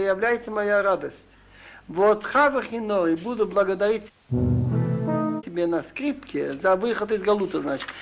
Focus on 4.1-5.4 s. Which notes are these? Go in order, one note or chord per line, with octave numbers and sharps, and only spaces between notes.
G1 D#2 B2
C3 E3 A3
D#4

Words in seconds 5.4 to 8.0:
тебе на скрипке за выход из Галута, значит.